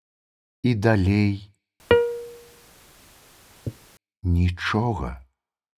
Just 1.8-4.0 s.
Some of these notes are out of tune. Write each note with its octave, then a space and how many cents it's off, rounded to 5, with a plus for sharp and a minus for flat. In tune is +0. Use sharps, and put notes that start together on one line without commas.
A#4 +30